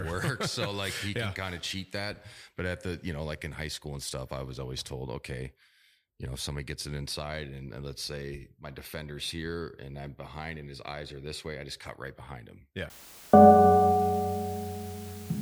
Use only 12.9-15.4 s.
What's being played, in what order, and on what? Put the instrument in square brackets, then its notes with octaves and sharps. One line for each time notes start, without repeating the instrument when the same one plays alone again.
[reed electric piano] F#2 G#3 D5 F#5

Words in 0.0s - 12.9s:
to work. So like he Yeah. can kind of cheat that. But at the, you know, like in high school and stuff, I was always told, okay, you know, if somebody gets it inside and, and let's say my defender's here and I'm behind and his eyes are this way, I just cut right behind him Yeah.